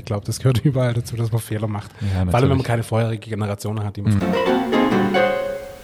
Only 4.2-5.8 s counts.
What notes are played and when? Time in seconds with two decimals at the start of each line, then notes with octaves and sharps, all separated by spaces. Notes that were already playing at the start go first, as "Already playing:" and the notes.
4.21 F#2 F3 A3
4.33 A#4 C5 B5
4.46 A#3 C4 F#4 A5
4.72 A#3 C4 D#4 G#4 A4
4.91 A#2 D3 G3 F#4
5.14 G#4 C5 C#5 F#5